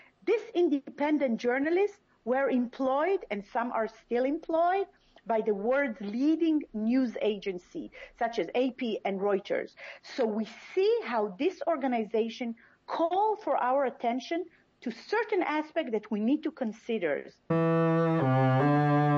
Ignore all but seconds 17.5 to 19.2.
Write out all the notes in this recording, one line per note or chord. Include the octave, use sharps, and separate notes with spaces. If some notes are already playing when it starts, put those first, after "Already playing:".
Already playing: E3
C3
D3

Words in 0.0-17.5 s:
These independent journalists were employed, and some are still employed, by the world's leading news agency, such as AP and Reuters. So we see how this organization call for our attention to certain aspects that we need to consider